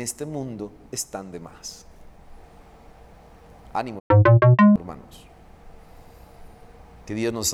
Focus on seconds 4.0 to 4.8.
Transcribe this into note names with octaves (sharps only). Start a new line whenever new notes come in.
G#2
A#2
B2
G#3